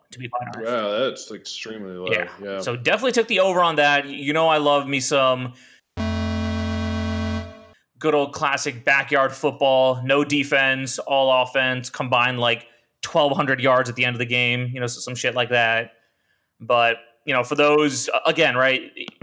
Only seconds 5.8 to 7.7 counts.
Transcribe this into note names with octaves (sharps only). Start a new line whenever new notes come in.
F2 A3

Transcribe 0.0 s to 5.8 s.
To be quite honest, yeah, that's extremely low. Yeah. yeah. So definitely took the over on that. You know, I love me some